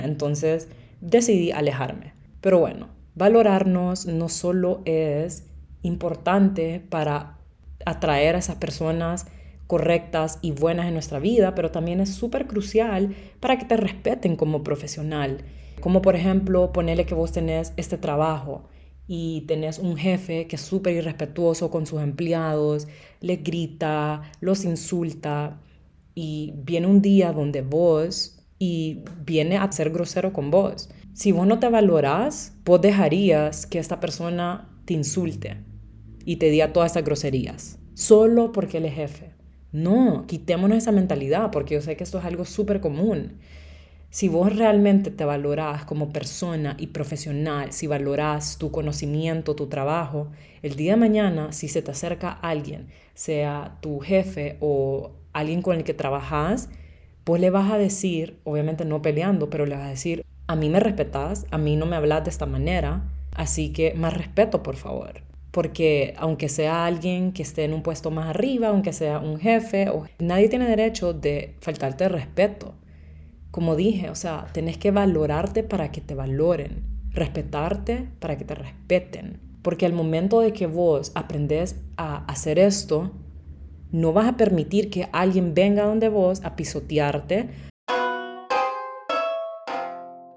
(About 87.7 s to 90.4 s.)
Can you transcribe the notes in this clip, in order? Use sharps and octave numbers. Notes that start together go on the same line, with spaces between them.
F#3 B3 F4 F#4
G4 G#4 C5
C#5 E5
C3 F3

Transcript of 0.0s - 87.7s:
Entonces decidí alejarme. Pero bueno, valorarnos no solo es importante para atraer a esas personas correctas y buenas en nuestra vida, pero también es súper crucial para que te respeten como profesional. Como por ejemplo, ponerle que vos tenés este trabajo y tenés un jefe que es súper irrespetuoso con sus empleados, les grita, los insulta y viene un día donde vos y viene a ser grosero con vos. Si vos no te valorás, vos dejarías que esta persona te insulte y te diga todas esas groserías, solo porque él es jefe. No, quitémonos esa mentalidad porque yo sé que esto es algo súper común. Si vos realmente te valorás como persona y profesional, si valorás tu conocimiento, tu trabajo, el día de mañana, si se te acerca alguien, sea tu jefe o alguien con el que trabajas, vos le vas a decir, obviamente no peleando, pero le vas a decir, a mí me respetás, a mí no me hablas de esta manera, así que más respeto, por favor porque aunque sea alguien que esté en un puesto más arriba, aunque sea un jefe, nadie tiene derecho de faltarte respeto. Como dije, o sea, tenés que valorarte para que te valoren, respetarte para que te respeten. Porque al momento de que vos aprendes a hacer esto, no vas a permitir que alguien venga donde vos a pisotearte